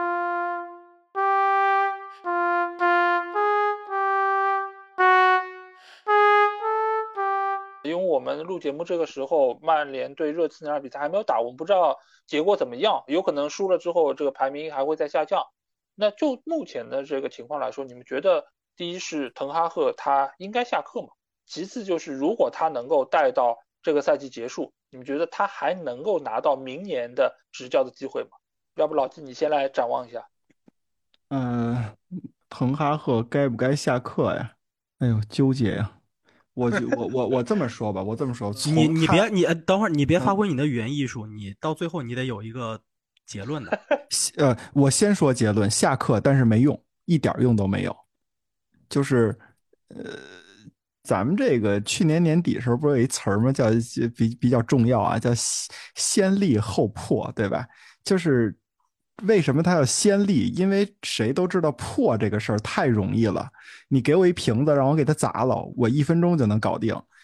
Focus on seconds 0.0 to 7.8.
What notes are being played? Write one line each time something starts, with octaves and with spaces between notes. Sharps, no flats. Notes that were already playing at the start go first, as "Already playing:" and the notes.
Already playing: F4
G4
F4
F4
G#4
G4
F#4
G#4
A4
G4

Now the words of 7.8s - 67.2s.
因为我们录节目这个时候，曼联对热刺那场比赛还没有打，我们不知道结果怎么样，有可能输了之后，这个排名还会再下降。那就目前的这个情况来说，你们觉得，第一是滕哈赫他应该下课吗？其次就是，如果他能够带到这个赛季结束，你们觉得他还能够拿到明年的执教的机会吗？要不老季你先来展望一下。嗯，滕哈赫该不该下课呀？哎呦，纠结呀！我我我我这么说吧，我这么说， 你你别你等会儿，你别发挥你的语言艺术，你到最后你得有一个结论的。呃，我先说结论，下课，但是没用，一点用都没有，就是呃。咱们这个去年年底时候不是有一词儿吗？叫比比较重要啊，叫先立后破，对吧？就是为什么它要先立？因为谁都知道破这个事儿太容易了，你给我一瓶子，让我给它砸了，我一分钟就能搞定。